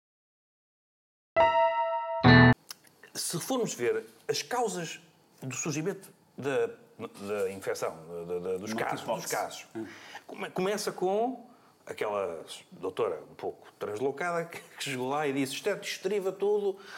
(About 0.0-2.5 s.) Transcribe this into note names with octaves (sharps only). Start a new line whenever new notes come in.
E5 A#5
E2 B2 A3